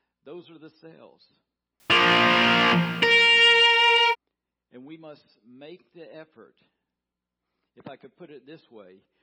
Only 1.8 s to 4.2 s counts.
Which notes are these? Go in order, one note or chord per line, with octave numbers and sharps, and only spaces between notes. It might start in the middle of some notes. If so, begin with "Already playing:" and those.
F3 A#3
A#4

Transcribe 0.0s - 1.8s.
those are the sails.